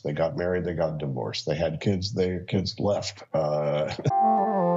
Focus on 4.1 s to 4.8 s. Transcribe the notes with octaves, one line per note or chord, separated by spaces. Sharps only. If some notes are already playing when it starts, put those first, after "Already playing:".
Already playing: F4 G4
A3
G3 A4
A3
G3
F3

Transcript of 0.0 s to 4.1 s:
They got married, they got divorced. They had kids, their kids left. Uh,